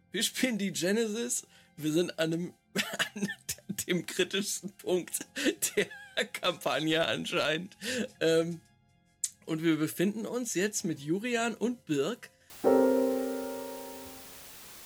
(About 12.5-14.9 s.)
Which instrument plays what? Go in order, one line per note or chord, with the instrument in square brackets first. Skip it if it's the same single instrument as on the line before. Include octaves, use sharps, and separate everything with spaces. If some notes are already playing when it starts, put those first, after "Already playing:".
[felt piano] C4 G4 A4 A#4 C5 C#5